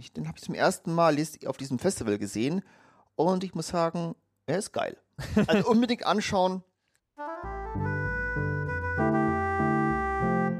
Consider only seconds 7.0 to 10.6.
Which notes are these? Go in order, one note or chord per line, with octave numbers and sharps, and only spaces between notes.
D4
E4
F4
A1 G4
A4
G2 D3 A4
B4
A1
G2 D3
F2 B4
B4
D3 A3 E4 G4
G4
F2
D3 A3 E4
C2
C3 F3 A3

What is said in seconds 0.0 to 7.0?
Ich, den habe ich zum ersten Mal auf diesem Festival gesehen. Und ich muss sagen, er ist geil. Also unbedingt anschauen.